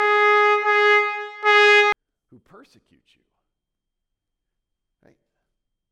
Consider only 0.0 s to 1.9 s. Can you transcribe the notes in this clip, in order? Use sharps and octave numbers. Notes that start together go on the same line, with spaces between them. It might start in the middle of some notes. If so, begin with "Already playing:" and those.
Already playing: G#4
G#4
G#4